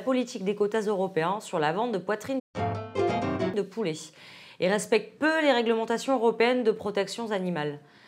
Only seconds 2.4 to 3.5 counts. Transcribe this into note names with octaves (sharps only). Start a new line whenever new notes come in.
F2 G#2 B2 A3 F5
A3
F4 G4 G#4 B4 C5
F2 B2 G#3 A#3 D#5 F5
F#2 C3 D#3 C4
C3 F#3 E4 F#4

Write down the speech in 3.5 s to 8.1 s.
de poulet et respecte peu les réglementations européennes de protection animale.